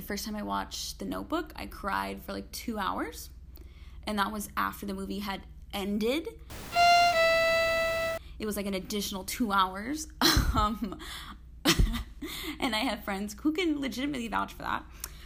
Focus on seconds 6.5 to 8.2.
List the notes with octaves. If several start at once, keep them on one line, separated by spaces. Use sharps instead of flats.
F5
E5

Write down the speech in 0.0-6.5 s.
the first time I watched The Notebook, I cried for like two hours, and that was after the movie had ended.